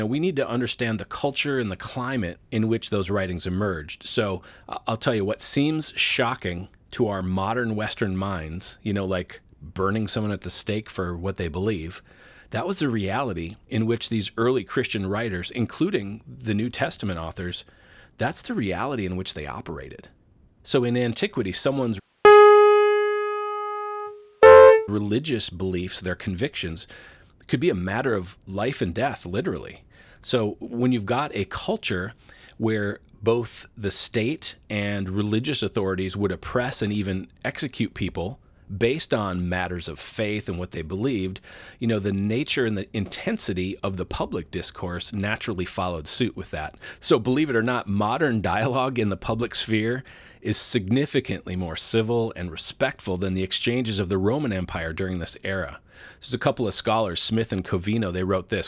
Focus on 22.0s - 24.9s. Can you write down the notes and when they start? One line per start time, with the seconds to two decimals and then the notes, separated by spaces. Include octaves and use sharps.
22.25 G#4
24.43 A4 C5